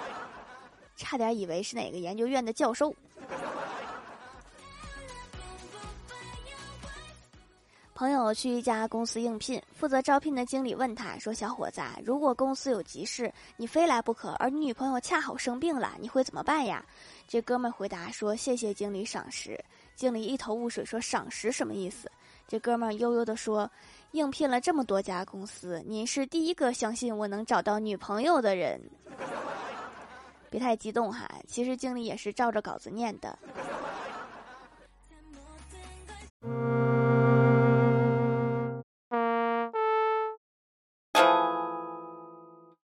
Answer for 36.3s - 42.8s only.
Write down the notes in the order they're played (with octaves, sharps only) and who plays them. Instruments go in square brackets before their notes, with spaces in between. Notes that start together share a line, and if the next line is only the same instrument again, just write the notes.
[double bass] C3 A#3
[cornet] A#3
A4
[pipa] E3 F3 A3 G#4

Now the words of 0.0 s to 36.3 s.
差点以为是哪个研究院的教授。朋友去一家公司应聘，负责招聘的经理问他说：“小伙子，如果公司有急事，你非来不可，而你女朋友恰好生病了，你会怎么办呀？”这哥们回答说：“谢谢经理赏识。”经理一头雾水说：“赏识什么意思？”这哥们悠悠地说：“应聘了这么多家公司，您是第一个相信我能找到女朋友的人。”别太激动哈，其实经理也是照着稿子念的。